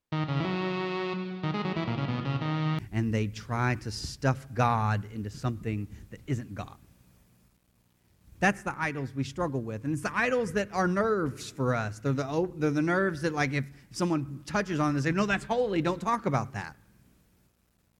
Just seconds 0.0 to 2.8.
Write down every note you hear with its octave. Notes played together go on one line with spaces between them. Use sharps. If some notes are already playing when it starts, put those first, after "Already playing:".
D#3
C#3
E3
F#3
D#3
G#3
F#3
E3
A#2
C#3
B2
C#3
D#3